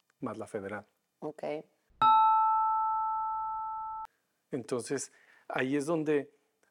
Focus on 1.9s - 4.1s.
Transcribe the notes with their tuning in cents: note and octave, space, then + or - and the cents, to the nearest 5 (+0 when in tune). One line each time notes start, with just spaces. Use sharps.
A5 +0 E6 +0